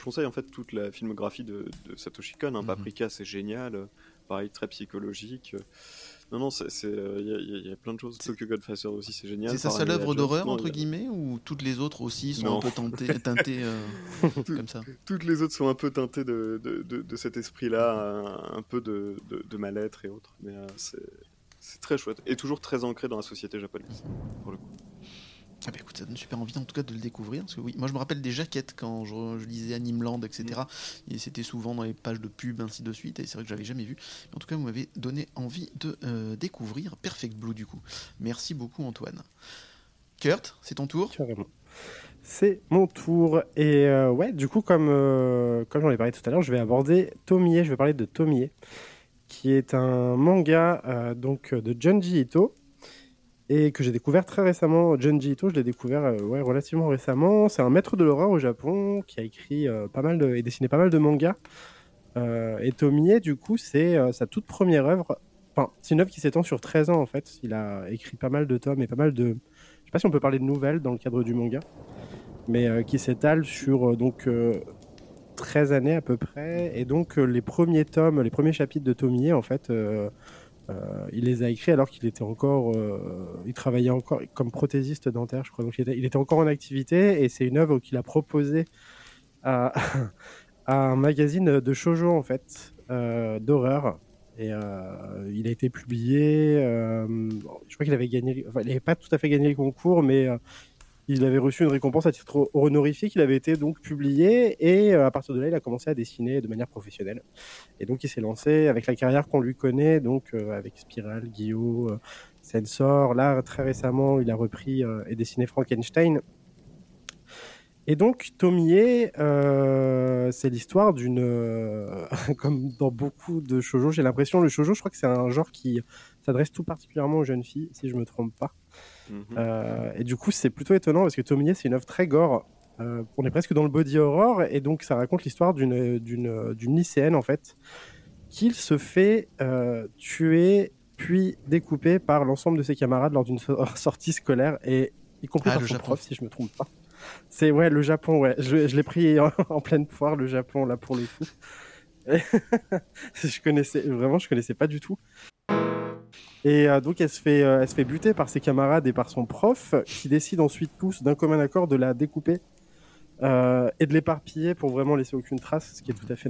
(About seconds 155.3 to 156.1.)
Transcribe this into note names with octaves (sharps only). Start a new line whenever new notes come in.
A#2 E3 G#3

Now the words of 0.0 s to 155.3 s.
conseille en fait toute la filmographie de, de Satoshi Kon. hein. Mhm. Paprika, c'est génial, euh, pareil, très psychologique. Non, non, c'est- euh, il y, a- y y plein de choses. Tokyo Godfather aussi, c'est génial. C'est sa seule œuvre d'horreur, entre guillemets, ou toutes les autres aussi sont Non. un peu tentées, teintées euh, comme ça Toutes les autres sont un peu teintées de, de, de, de cet esprit-là, un, un peu de, mal-être et autres. Mais euh, c'est c'est très chouette. Et toujours très ancré dans la société japonaise, pour le coup. Ah bah écoute, ça donne super envie en tout cas de le découvrir. Parce que oui, moi je me rappelle des jaquettes quand je, je lisais Animeland, etc. Mm. Et c'était souvent dans les pages de pub, ainsi de suite. Et c'est vrai que j'avais jamais vu. Mais en tout cas, vous m'avez donné envie de euh, découvrir Perfect Blue du coup. Merci beaucoup Antoine. Kurt, c'est ton tour? Carrément. C'est mon tour. Et euh, ouais, du coup, comme, euh, comme j'en ai parlé tout à l'heure, je vais aborder Tomie. Je vais parler de Tomie, qui est un manga euh, donc de Junji Ito et que j'ai découvert très récemment. Junji Ito, je l'ai découvert euh, relativement récemment. C'est un maître de l'horreur au Japon qui a écrit euh, pas mal de, et dessiné pas mal de mangas. Euh, et Tomie, du coup, c'est sa toute première œuvre. Enfin, c'est une œuvre qui s'étend sur 13 ans en fait. Il a écrit pas mal de tomes et pas mal de, je sais pas si on peut parler de nouvelles dans le cadre du manga, mais qui s'étale sur donc euh, 13 années à peu près. Et donc les premiers tomes, les premiers chapitres de Tomie, en fait, euh, il les a écrits alors qu'il était encore, euh, il travaillait encore comme prothésiste dentaire, je crois. Donc il était, il était encore en activité et c'est une œuvre qu'il a proposée à, un magazine de shoujo en fait, euh, d'horreur. Et il a été publié. je crois qu'il avait gagné. Il n'avait pas tout à fait gagné le concours, mais il avait reçu une récompense à titre honorifique. Il avait été donc publié et euh, à partir de là, il a commencé à dessiner de manière professionnelle. Et donc, il s'est lancé avec la carrière qu'on lui connaît, donc euh, avec Spiral, Guillaume, euh, Sensor. Là, très récemment, il a repris et dessiné Frankenstein. Et donc, Tomie, c'est l'histoire d'une, comme dans beaucoup de shoujo, j'ai l'impression, le shoujo, je crois que c'est un genre qui s'adresse tout particulièrement aux jeunes filles, si je me trompe pas. Mhm. Euh, et du coup, c'est plutôt étonnant parce que Tomie, c'est une œuvre très gore. Euh, on est presque dans le body horror et donc ça raconte l'histoire d'une d'une d'une lycéenne en fait qui se fait euh, tuer puis découper par l'ensemble de ses camarades lors d'une so- sortie scolaire et y compris Ah, par le son Japon. prof si je me trompe pas. C'est ouais le Japon ouais je, je l'ai pris en, en pleine poire le Japon là pour le coup. je connaissais vraiment je connaissais pas du tout.